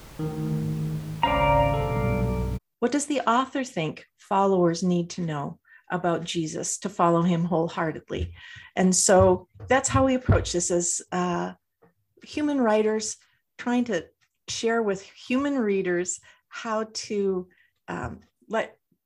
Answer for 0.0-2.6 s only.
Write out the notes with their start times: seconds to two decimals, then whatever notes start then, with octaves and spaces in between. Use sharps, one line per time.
0.19 D2 D#3
0.60 G#2
1.23 G#1 C#2 G#2 C#4 C5 D5 F5 A#5
1.74 B1 G2 A4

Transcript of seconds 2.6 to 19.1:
what does the author think followers need to know about Jesus to follow him wholeheartedly. And so that's how we approach this as uh, human writers trying to share with human readers how to um, let